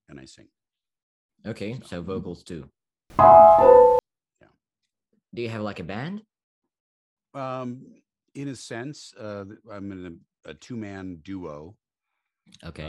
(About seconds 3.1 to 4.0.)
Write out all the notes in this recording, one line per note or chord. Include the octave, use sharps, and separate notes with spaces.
E5 F#5 G#5 C6 D#6
B4 C5 A5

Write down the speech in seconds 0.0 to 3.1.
and I sing. Okay, So- so vocals too.